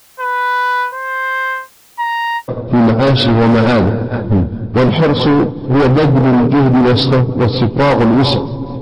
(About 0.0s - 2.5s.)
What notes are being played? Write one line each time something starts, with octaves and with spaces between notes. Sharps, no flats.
B4
C5
A#5